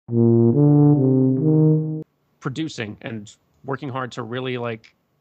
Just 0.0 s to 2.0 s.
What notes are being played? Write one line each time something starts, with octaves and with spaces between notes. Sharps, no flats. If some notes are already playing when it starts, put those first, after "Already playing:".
A#2
D3
C3
D#3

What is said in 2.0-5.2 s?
producing and working hard to really like